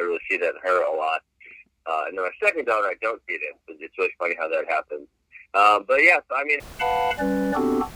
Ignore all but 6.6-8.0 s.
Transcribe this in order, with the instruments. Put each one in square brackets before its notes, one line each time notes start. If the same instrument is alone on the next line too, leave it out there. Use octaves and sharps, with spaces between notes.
[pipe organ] B4 F5 F#5 A5 B5
G3 C#4 B4 D5
B3 C4 D4 F#4 G4 A4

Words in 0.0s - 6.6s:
really see that in her a lot. Uh, and then my second daughter, I don't see it in. It's really funny how that happens. Um, but yeah, so, I mean,